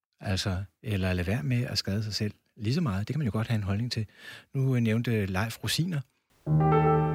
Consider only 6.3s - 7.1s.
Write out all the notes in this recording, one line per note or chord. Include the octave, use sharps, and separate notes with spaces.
D#2 D#3
G4
A4
G4